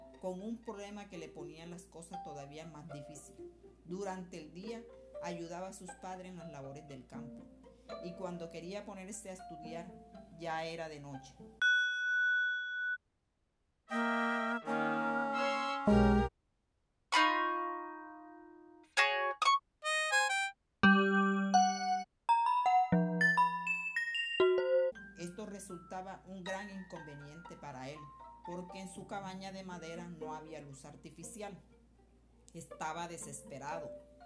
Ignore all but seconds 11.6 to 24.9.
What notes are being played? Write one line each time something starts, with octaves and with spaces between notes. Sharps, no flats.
F#6
A#3 D#5 E5 G5
D#3 A#3 C#4
C#5 C6 E6
B1 G#3 G4 A#4
D#4 F4 B5 C#6
F#4 G#4 C#5
C#6 D#6
D#5
C5 G#5
G5
G3
F#5
A#5
B5
F#5
F3
A6
B5
E7
A#6
F7
F#4
C5